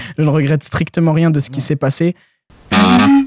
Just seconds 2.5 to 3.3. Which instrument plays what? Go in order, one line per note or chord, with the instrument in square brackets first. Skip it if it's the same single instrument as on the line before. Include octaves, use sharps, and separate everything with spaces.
[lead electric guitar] F#2 [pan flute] G#3
[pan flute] B3
[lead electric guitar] G#2
[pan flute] C#4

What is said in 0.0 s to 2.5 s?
je ne regrette strictement rien de ce qui s'est passé.